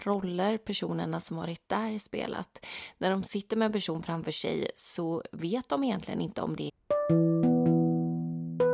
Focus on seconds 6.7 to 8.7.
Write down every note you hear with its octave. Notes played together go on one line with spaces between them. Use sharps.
D5
E3
B3
E3
B4